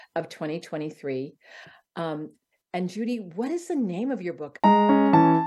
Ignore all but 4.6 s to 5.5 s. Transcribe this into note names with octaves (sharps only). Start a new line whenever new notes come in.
G#3 A#5
C#4
E3 A5